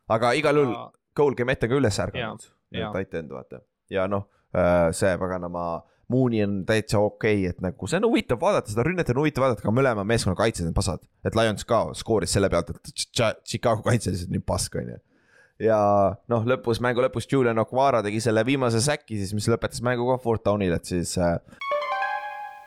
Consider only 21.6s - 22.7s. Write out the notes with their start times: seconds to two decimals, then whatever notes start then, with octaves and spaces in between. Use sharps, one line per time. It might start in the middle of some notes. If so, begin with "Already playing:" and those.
21.61 C#6
21.71 D5
21.82 C6
21.92 G5
22.02 G#5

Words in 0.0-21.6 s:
aga igal juhul Cole Kemet on ka üles ärganud, tight end vaata. ja noh, see paganama Mooney on täitsa okei okay,, et nagu see on huvitav vaadata, seda rünnet on huvitav vaadata, aga mõlema meeskonna kaitsjad on pasad. et Lions ka skooris selle pealt, et Chicago kaitse lihtsalt nii pask, on ju ja noh, lõpus, mängu lõpus Julian Okwara tegi selle viimase säki siis, mis lõpetas mängu ka fourth down'il, et siis äh,